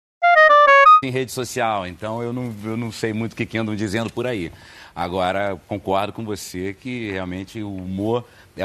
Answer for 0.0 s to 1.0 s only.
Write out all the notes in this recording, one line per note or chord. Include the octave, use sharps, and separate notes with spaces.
F5
D#5
D5
C#5
D#6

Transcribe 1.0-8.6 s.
em rede social, então eu não, eu não sei muito o que, que andam dizendo por aí. Agora, concordo com você que realmente o humor é